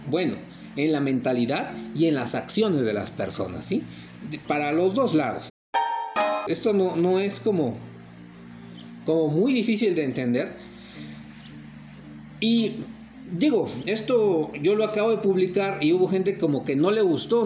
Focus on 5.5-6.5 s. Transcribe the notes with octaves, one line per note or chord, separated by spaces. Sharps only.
A4 G5 A#5
D3 D4 D#5 G#5 C6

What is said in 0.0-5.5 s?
Bueno, en la mentalidad y en las acciones de las personas, ¿sí? para los dos lados.